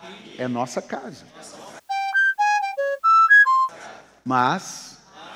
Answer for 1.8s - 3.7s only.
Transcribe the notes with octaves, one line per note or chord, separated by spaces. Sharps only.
G5
G6
G#5
G5
C#5
E6
G#6
C6